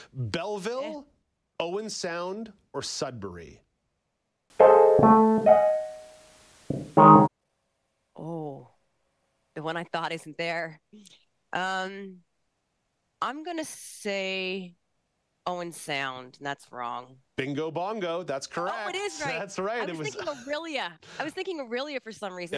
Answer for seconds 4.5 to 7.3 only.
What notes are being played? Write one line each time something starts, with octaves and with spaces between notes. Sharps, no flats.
G#4 A4 C5 D#5 F5 G#5
A3
D#5 F#5 G#5
D#3 G#3 C#5